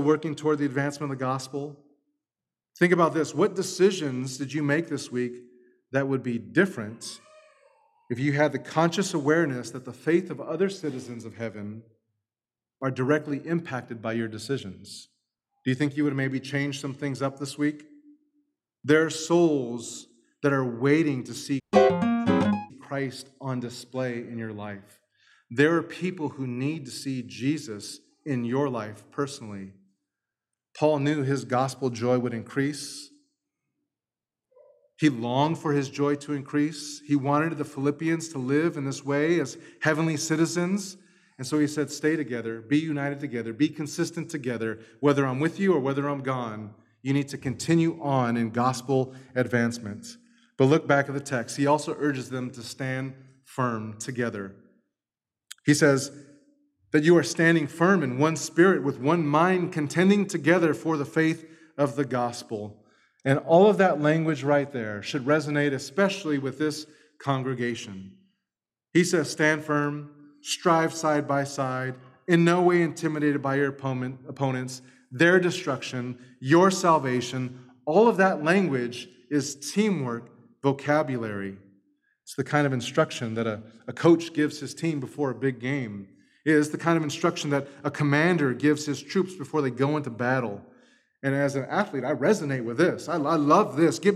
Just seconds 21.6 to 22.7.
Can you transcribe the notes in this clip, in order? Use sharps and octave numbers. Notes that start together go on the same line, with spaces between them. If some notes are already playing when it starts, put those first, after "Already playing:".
F#4 G4 B4 C5 E5 F#5
F3
A#3
F#3 C4 E4 G#4
F3 G#3
G#5